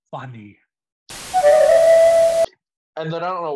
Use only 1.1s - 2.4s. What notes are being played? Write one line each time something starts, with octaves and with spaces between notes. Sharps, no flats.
F#5
D5
D#5
C#5
E5